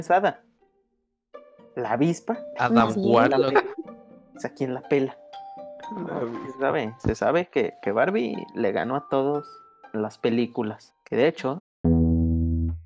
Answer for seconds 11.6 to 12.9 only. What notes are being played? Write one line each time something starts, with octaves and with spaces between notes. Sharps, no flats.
E2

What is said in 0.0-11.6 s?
es hada? La avispa. Adam Sí. Warlock. Es a quien la pela. Se sabe, se sabe que, que Barbie le ganó a todos las películas. Que de hecho